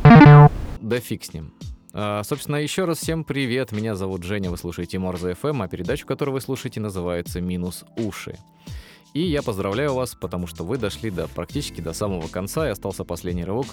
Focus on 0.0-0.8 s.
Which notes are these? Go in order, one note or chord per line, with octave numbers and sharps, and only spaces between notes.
D3
A#3
D#3
D4
D3